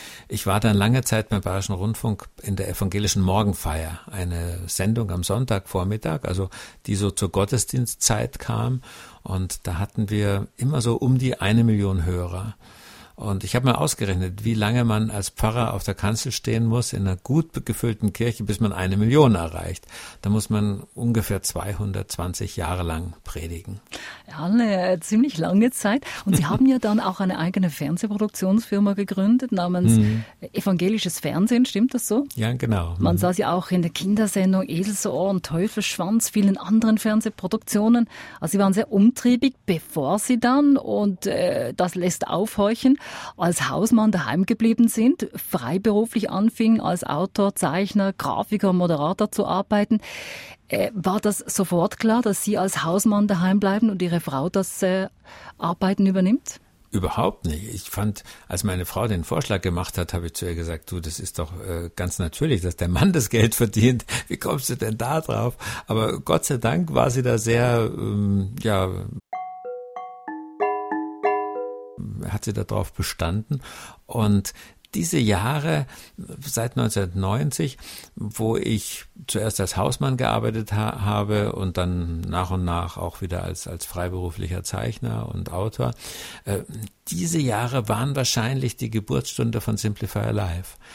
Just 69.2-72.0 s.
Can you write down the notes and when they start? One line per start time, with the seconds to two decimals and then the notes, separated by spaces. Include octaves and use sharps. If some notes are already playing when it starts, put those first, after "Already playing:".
69.33 F#5 C#6
69.65 B4
69.96 F#5 C#6
70.28 D#4
70.60 G#4 D#5 F#5 B5
70.92 D#4
71.24 G#4 D#5 F#5 B5
71.55 B4